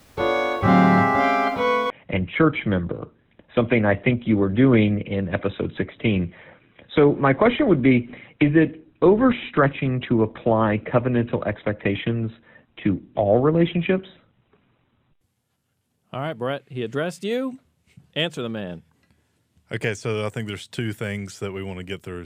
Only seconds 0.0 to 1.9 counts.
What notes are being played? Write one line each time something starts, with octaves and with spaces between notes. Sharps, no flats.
B3 D4 F4 A4 C#5
A2 D3 F#3 G#3 C4 G4 E5 F5
C#4 F5 G5
A3 B4 C#6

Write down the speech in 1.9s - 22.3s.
and church member, something I think you were doing in episode 16. So, my question would be is it overstretching to apply covenantal expectations to all relationships? All right, Brett. He addressed you. Answer the man. Okay, so I think there's two things that we want to get through.